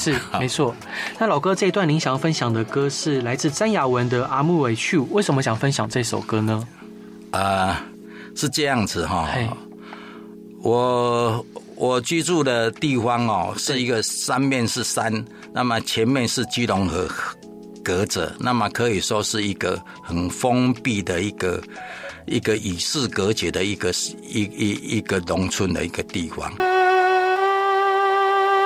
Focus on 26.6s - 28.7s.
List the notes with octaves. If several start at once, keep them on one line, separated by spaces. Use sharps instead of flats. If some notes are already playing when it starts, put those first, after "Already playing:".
Already playing: F#4
G4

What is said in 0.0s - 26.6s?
是， 没错。那老哥这一段您想要分享的歌是来自詹雅文的《阿木尾曲》，为什么想分享这首歌呢？啊、呃，是这样子哈。我我居住的地方哦，是一个三面是山，那么前面是基隆河隔着，那么可以说是一个很封闭的一个。一个与世隔绝的一个一一一个农村的一个地方。